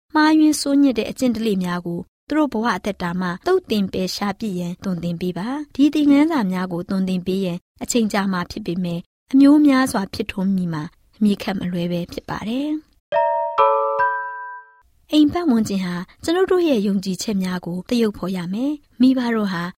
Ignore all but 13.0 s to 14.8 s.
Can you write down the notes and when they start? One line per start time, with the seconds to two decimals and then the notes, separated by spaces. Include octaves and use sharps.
13.12 D5 E5 A#5
13.58 A4 C#5 A5 B5 D6 E6
13.99 B5 G6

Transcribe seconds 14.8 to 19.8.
အိမ်ပတ်ဝန်းကျင်ဟာကျွန်ုပ်တို့ရဲ့ယုံကြည်ချက်များကိုတရုပ်ဖော်ရမယ်မိဘတို့ဟာ